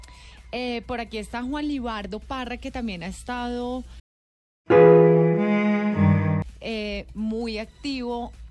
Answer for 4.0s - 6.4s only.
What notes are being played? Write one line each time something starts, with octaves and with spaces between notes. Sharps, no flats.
E3 F4 G#4 B4
G#3
G2 D#3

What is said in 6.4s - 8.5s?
eh, muy activo